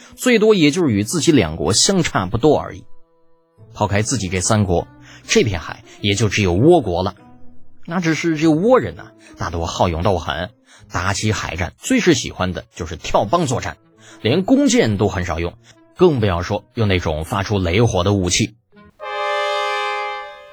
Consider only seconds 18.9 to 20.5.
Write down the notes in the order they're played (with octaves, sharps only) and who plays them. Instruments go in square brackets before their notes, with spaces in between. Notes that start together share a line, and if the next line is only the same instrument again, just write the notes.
[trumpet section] G#4 C5 D5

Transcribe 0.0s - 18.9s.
最多也就是与自己两国相差不多而已。抛开自己这三国，这片海也就只有倭国了。那只是这倭人呐，大多好勇斗狠，打起海战最是喜欢的就是跳帮作战，连弓箭都很少用，更不要说用那种发出雷火的武器。